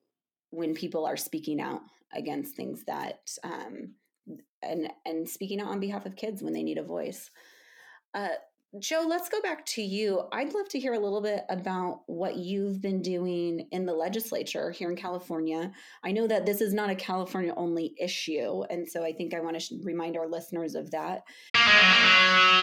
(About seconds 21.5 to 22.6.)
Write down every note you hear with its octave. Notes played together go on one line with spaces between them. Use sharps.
A#3
G#3
F#3
A#3
F#3